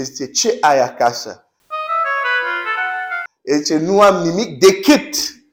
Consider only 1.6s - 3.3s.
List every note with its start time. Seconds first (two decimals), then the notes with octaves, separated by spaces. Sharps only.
1.72 D#5
1.88 E5
2.05 C#5
2.24 B4
2.45 F4
2.66 A4
2.77 F#5
3.11 F5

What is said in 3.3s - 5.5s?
El zice, nu am nimic decât